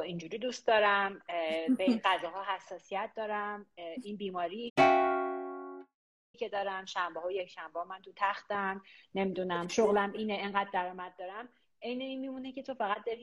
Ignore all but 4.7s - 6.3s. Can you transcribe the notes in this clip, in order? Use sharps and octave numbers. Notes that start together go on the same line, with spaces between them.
C#4 F#4 E5 F5 G5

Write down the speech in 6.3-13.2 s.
که دارم شنبه ها یک شنبه من تو تختم نمی‌دونم شغلم اینه انقدر درآمد دارم. عین این میمونه که تو فقط داری